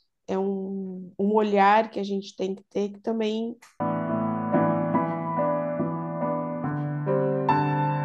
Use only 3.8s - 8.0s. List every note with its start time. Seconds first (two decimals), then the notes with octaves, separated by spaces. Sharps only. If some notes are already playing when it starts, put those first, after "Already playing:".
Already playing: A2 E3 B3 D4
4.09 A2
4.52 E3 B3 D4
4.94 E3 B5
5.37 B3 D4
5.79 E3
6.21 B3 D4
6.64 D3
7.06 G3 C4
7.49 D3 A5